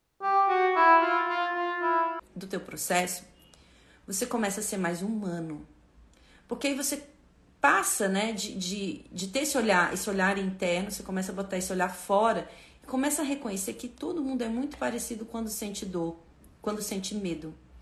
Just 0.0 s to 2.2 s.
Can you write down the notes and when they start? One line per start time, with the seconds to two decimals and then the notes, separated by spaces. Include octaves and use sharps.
0.22 G4
0.48 F#4
0.76 E4
1.02 F4
1.29 F4
1.55 F4
1.82 E4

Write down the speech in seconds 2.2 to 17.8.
do teu processo, você começa a ser mais humano. Porque aí você passa, né, de, de, de ter esse olhar, esse olhar interno, você começa a botar esse olhar fora e começa a reconhecer que todo mundo é muito parecido quando sente dor, quando sente medo.